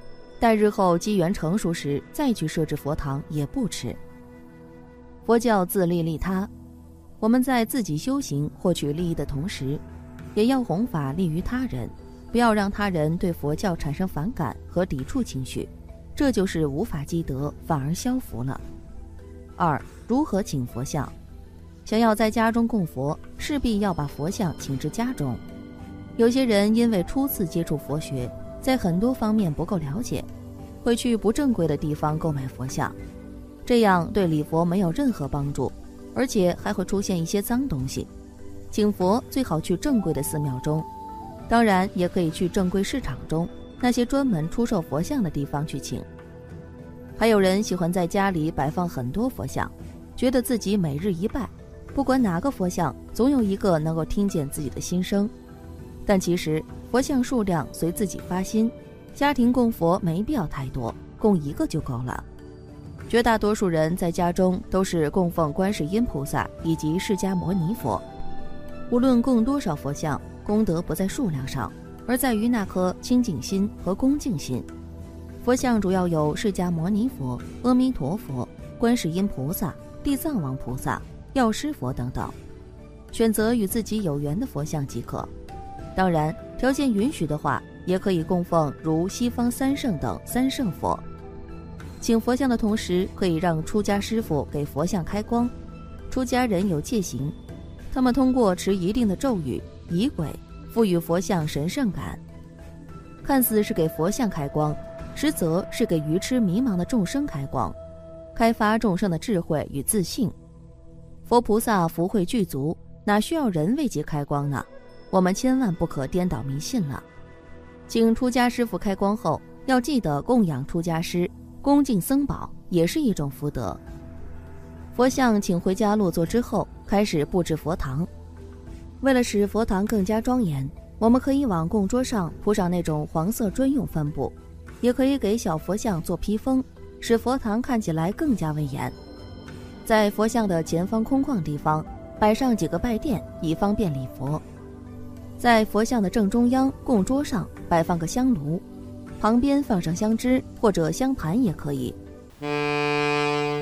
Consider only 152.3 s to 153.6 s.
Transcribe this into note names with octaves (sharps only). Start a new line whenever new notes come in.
D3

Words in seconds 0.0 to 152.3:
待日后机缘成熟时再去设置佛堂也不迟。佛教自利利他，我们在自己修行获取利益的同时，也要弘法利于他人，不要让他人对佛教产生反感和抵触情绪，这就是无法积德，反而消福了。二、如何请佛像？想要在家中供佛，势必要把佛像请至家中。有些人因为初次接触佛学，在很多方面不够了解，会去不正规的地方购买佛像。这样对礼佛没有任何帮助，而且还会出现一些脏东西。请佛最好去正规的寺庙中，当然也可以去正规市场中那些专门出售佛像的地方去请。还有人喜欢在家里摆放很多佛像，觉得自己每日一拜，不管哪个佛像，总有一个能够听见自己的心声。但其实佛像数量随自己发心，家庭供佛没必要太多，供一个就够了。绝大多数人在家中都是供奉观世音菩萨以及释迦牟尼佛，无论供多少佛像，功德不在数量上，而在于那颗清净心和恭敬心。佛像主要有释迦牟尼佛、阿弥陀佛、观世音菩萨、地藏王菩萨、药师佛等等，选择与自己有缘的佛像即可。当然，条件允许的话，也可以供奉如西方三圣等三圣佛。请佛像的同时，可以让出家师傅给佛像开光。出家人有戒行，他们通过持一定的咒语、仪轨，赋予佛像神圣感。看似是给佛像开光，实则是给愚痴迷茫的众生开光，开发众生的智慧与自信。佛菩萨福慧具足，哪需要人为其开光呢？我们千万不可颠倒迷信了。请出家师傅开光后，要记得供养出家师。恭敬僧宝也是一种福德。佛像请回家落座之后，开始布置佛堂。为了使佛堂更加庄严，我们可以往供桌上铺上那种黄色专用帆布，也可以给小佛像做披风，使佛堂看起来更加威严。在佛像的前方空旷地方摆上几个拜垫，以方便礼佛。在佛像的正中央供桌上摆放个香炉。旁边放上香枝或者香盘也可以，